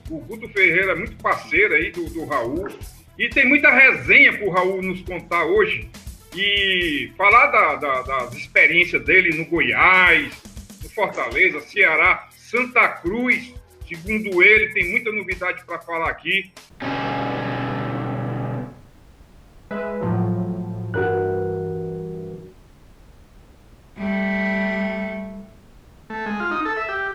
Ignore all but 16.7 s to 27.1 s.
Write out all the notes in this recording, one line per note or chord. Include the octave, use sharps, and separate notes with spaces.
B2 D3 G3 C#4
G#3 B4 E5
A2 F3 F#3
G2 E3 F#4 A#4 F#6
G3 A3
A3
G#3
F4
D#4
A4
E5
G4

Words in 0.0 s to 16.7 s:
O Guto Ferreira é muito parceiro aí do, do Raul. E tem muita resenha para o Raul nos contar hoje. E falar da, da, das experiências dele no Goiás, no Fortaleza, Ceará, Santa Cruz. Segundo ele, tem muita novidade para falar aqui.